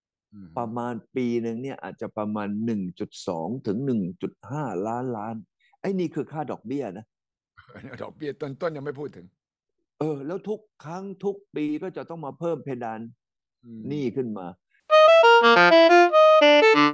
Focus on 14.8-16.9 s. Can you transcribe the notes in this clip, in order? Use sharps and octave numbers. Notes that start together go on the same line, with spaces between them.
D#5
E5
A#4
A#3
F3
E4
F4
D#5
D4
A4
D3